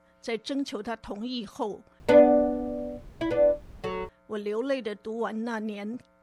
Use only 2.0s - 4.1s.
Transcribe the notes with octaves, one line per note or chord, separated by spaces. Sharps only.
B3 D4
E4
B3 D4
F#3 A3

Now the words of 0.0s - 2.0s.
在征求她同意后，